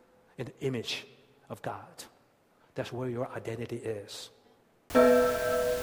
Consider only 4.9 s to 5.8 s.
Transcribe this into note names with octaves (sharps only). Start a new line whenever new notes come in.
B3 B4 D#5 E5 E6 G6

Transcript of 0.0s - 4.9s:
in the image of God. That's where your identity is.